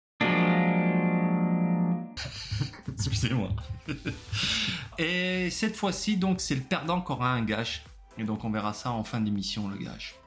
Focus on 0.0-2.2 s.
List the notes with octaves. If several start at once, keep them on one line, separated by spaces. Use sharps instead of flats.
F3 F#3 G#3 A#3 D4